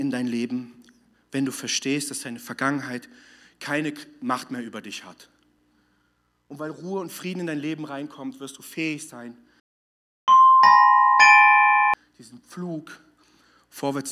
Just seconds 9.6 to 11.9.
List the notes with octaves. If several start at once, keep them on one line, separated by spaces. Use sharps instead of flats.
C6
G#5 B5 A#6
G#5 A6 D7 D#7 G7